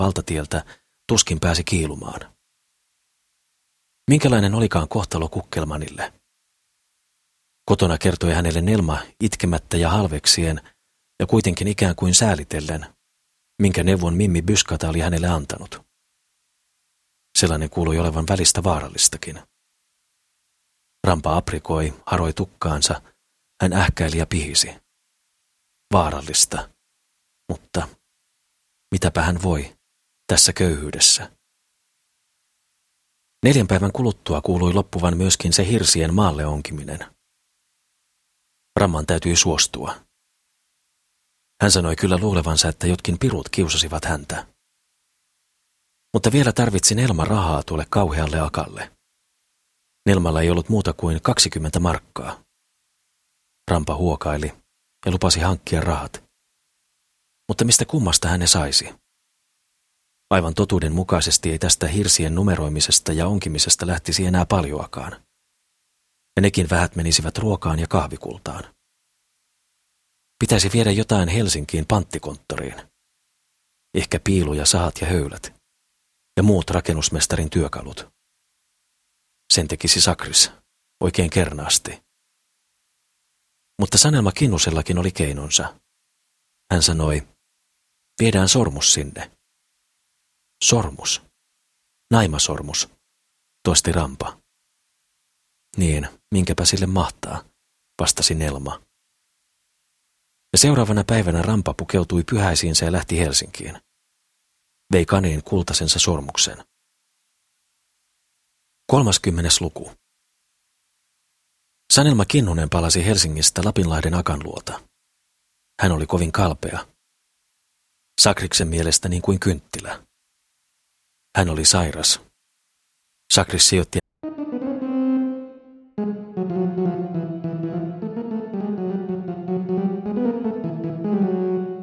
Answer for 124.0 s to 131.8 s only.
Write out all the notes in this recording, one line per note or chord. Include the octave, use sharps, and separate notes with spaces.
D#4
D4
B3
C4
C#4
C4
G#3
F#3
F3
F#3
F#3
F3
E3
E3
E3
F3
A3
A#3
A3
G3
G#3
F#3
G3
F#3
F3
F#3
F#3
G3
G#3
B3
A#3
A3
E3
E3
G#3
G3
F#3